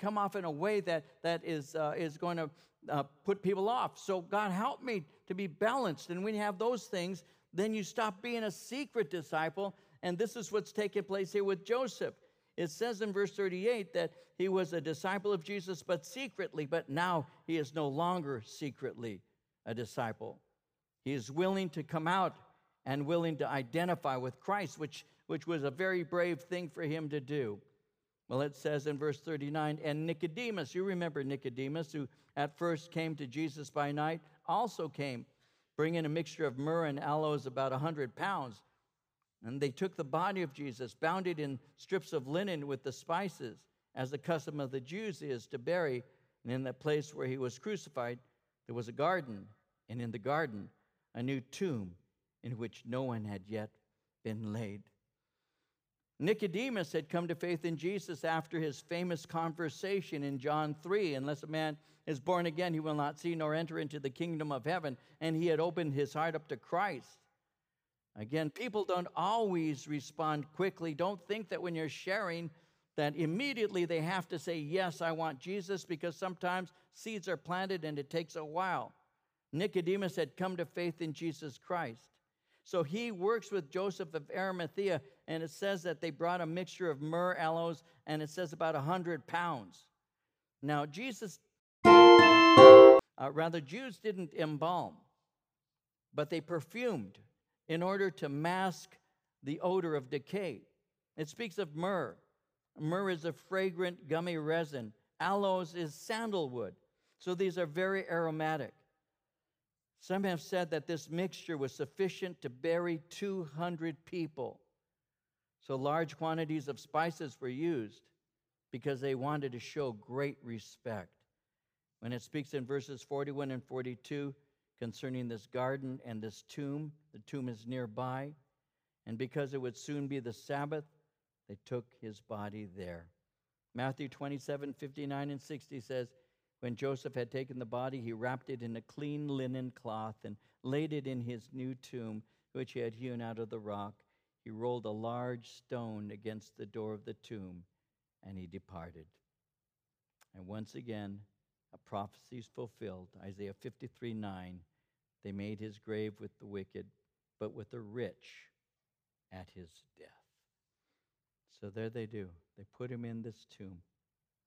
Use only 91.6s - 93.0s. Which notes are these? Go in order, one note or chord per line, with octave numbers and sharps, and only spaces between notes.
F4 A#4 A5 C6
E4 A6 E7
E4 G4 A#4 C5 C#6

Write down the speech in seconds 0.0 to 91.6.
come off in a way that, that is, uh, is going to uh, put people off. So, God, help me to be balanced. And when you have those things, then you stop being a secret disciple. And this is what's taking place here with Joseph. It says in verse 38 that he was a disciple of Jesus, but secretly, but now he is no longer secretly a disciple. He is willing to come out and willing to identify with Christ, which, which was a very brave thing for him to do. Well, it says in verse 39 and Nicodemus, you remember Nicodemus, who at first came to Jesus by night, also came, bringing a mixture of myrrh and aloes, about a 100 pounds. And they took the body of Jesus, bound it in strips of linen with the spices, as the custom of the Jews is to bury. And in the place where he was crucified, there was a garden, and in the garden, a new tomb in which no one had yet been laid. Nicodemus had come to faith in Jesus after his famous conversation in John 3 Unless a man is born again, he will not see nor enter into the kingdom of heaven. And he had opened his heart up to Christ. Again, people don't always respond quickly. Don't think that when you're sharing, that immediately they have to say, Yes, I want Jesus, because sometimes seeds are planted and it takes a while. Nicodemus had come to faith in Jesus Christ. So he works with Joseph of Arimathea, and it says that they brought a mixture of myrrh, aloes, and it says about 100 pounds. Now, Jesus,